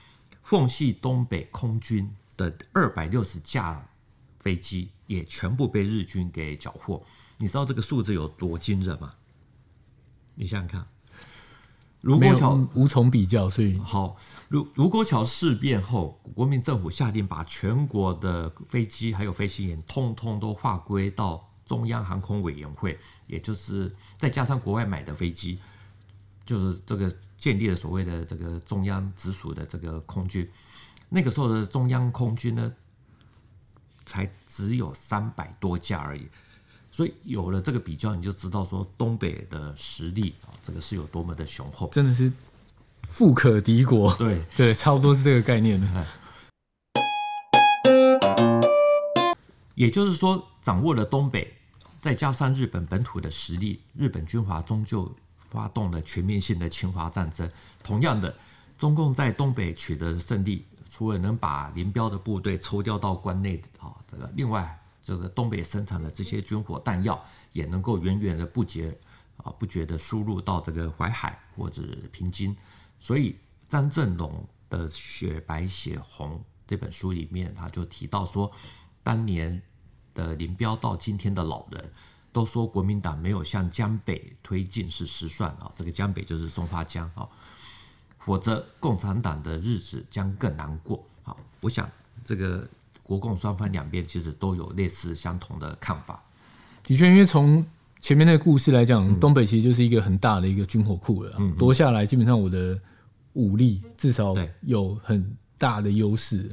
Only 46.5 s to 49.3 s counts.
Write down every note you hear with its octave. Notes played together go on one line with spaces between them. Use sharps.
G#5
G#5
C4
G2
A#2
D5
F4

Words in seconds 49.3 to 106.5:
也就是说，掌握了东北，再加上日本本土的实力，日本军阀终究发动了全面性的侵华战争。同样的，中共在东北取得胜利，除了能把林彪的部队抽调到关内啊，这个另外这个东北生产的这些军火弹药，也能够源源的不绝。啊，不觉的输入到这个淮海或者平津，所以张振龙的《雪白血红》这本书里面，他就提到说，当年的林彪到今天的老人都说，国民党没有向江北推进是失算啊，这个江北就是松花江啊，否则共产党的日子将更难过啊。我想这个国共双方两边其实都有类似相同的看法。的确，因为从前面那个故事来讲，东北其实就是一个很大的一个军火库了，嗯，夺下来基本上我的武力至少有很大的优势。